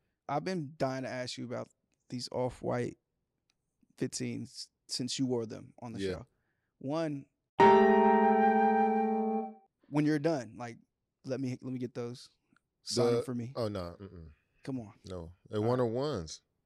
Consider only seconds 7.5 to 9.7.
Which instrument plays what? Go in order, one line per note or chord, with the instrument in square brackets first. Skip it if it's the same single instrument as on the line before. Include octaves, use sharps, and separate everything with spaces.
[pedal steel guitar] G#3 A3 [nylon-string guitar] G4 [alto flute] G5 [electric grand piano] A#5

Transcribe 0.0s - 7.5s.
I've been dying to ask you about these off white 15s since you wore them on the Yeah. show. One,